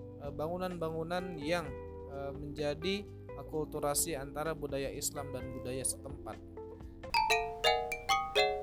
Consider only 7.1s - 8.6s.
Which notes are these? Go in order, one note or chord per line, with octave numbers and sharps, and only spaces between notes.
A5 A#5
A4 F5 D7 D#7
A#4 D#5 E5 F#5 G#5
D7
G5 C#6 D#6 C#7
G#4 C#5 D#5 F#5 E7